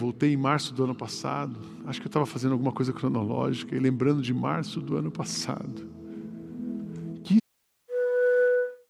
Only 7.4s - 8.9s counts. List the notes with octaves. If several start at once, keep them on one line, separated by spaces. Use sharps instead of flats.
B4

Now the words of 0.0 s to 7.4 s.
voltei em março do ano passado. Acho que eu estava fazendo alguma coisa cronológica e lembrando de março do ano passado. Que